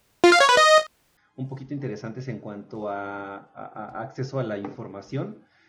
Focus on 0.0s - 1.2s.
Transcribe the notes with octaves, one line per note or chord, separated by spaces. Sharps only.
F4
F5
C#5
B4
D#5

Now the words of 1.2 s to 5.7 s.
un poquito interesantes en cuanto a acceso a la información.